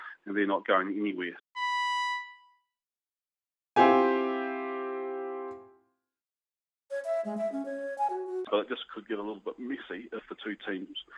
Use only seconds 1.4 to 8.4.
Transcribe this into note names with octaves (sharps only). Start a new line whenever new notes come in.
B5
C4 E4 F4 G4 G#5
C#5
E5
G#3
E5
C#4
C#5
G#5
F#4
F#4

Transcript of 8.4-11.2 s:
So it just could get a little bit messy if the two teams